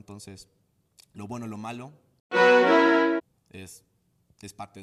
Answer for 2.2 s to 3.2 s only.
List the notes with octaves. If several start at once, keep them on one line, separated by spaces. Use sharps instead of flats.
F#3 B3 F#4 B4
C#4 E4 A#4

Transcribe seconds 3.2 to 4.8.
es, es parte